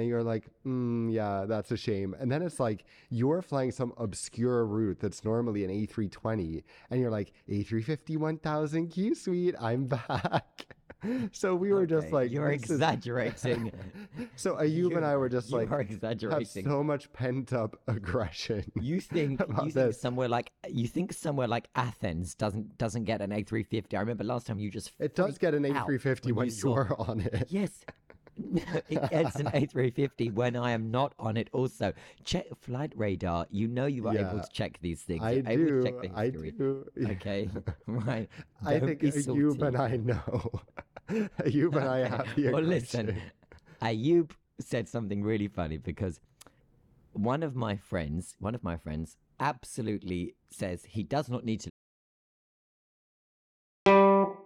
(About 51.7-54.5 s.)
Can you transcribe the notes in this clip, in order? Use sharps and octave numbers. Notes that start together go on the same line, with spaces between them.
G3